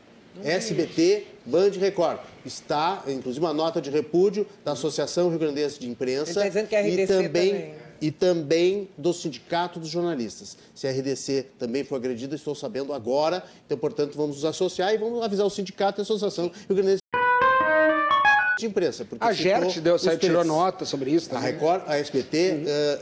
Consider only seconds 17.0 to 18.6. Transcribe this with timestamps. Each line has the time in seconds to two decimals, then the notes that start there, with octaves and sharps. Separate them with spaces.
17.14 B4
17.42 C5
17.61 D#4
17.89 D5
18.11 C#6
18.25 G#5
18.39 F#6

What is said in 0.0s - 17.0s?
SBT, Band e Record. Está, inclusive, uma nota de repúdio da Associação Rio Grandense de Imprensa. Ele está dizendo que a RDC e também, também e também do Sindicato dos Jornalistas. Se a RDC também foi agredida, estou sabendo agora. Então, portanto, vamos nos associar e vamos avisar o Sindicato e a Associação Rio Grande